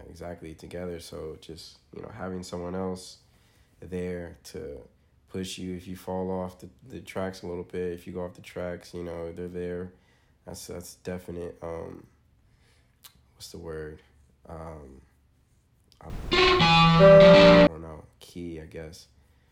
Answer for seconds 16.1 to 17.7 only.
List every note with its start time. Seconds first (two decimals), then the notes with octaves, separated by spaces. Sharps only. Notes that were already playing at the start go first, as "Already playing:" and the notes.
16.33 F4 F#4
16.61 E3 G#5
17.00 G3
17.21 F3
17.34 F3 D4